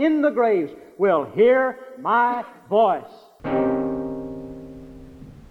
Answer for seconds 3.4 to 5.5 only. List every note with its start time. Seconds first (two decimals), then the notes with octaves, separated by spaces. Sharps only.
3.44 D#3 C4 C#4 D#4 G4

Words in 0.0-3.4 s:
in the graves will hear my voice.